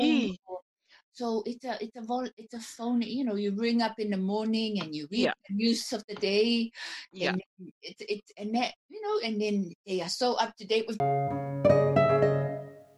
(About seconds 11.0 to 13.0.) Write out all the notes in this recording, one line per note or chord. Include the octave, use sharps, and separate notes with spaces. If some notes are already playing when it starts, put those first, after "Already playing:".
Already playing: C#3 F5
C#3
D5
C#3 D#5
E5
C#3
D#5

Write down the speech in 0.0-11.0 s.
I. or- so it's a it's a vol- it's a phone. You know, you ring up in the morning and you read Yeah. the news of the day, Yeah. and it's it's and that you know, and then they are so up to date with